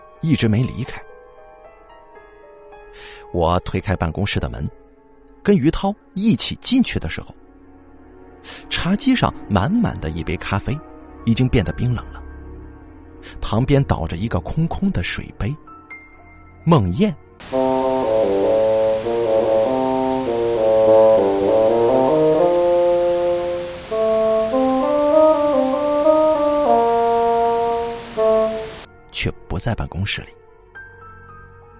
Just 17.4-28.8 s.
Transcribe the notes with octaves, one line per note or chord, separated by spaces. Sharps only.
C3
C3
A2
G2
A2
A#2
A2
A#2
A2
C3
A#2
A2
A2
G2
G2
A2
A#2
C3
D#3
D#3
F3
A3
C4
D4
D#4
D4
C4
D4
D#4
D4
A#3
A3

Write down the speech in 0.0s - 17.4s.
一直没离开。我推开办公室的门，跟于涛一起进去的时候。茶几上满满的一杯咖啡，已经变得冰冷了。旁边倒着一个空空的水杯。孟燕